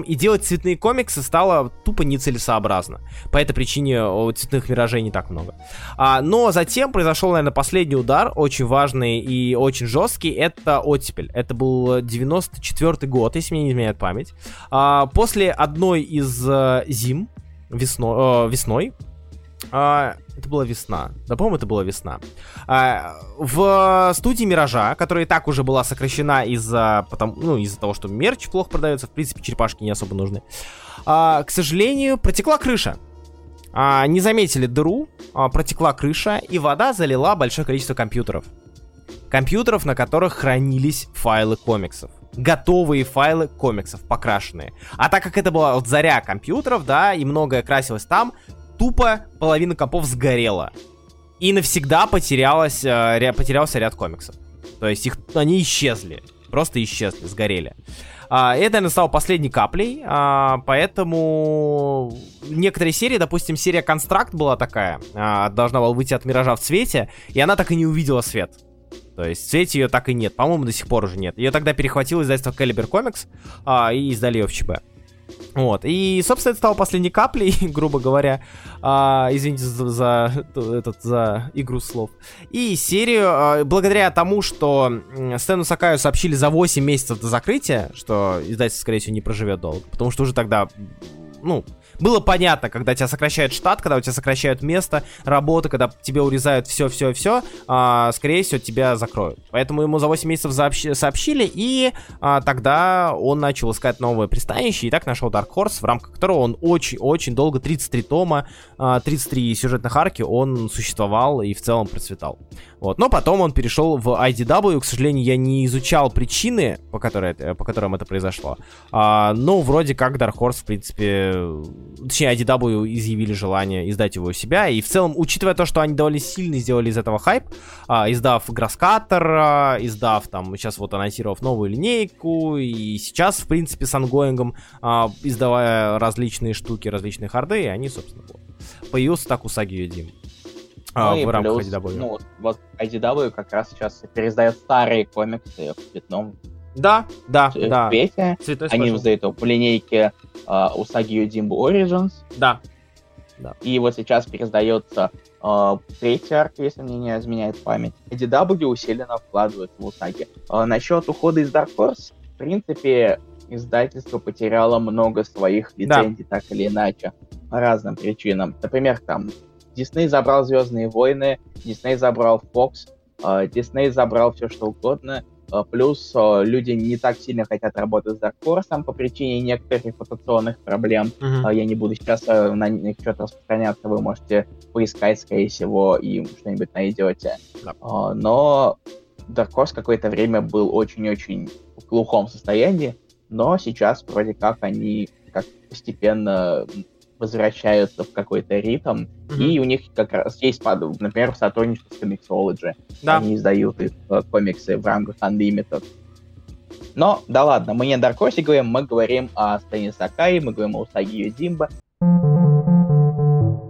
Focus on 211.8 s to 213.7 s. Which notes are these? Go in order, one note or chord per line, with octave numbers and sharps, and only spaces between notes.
F3
D3
F3
D3
F3
D3
D3
A2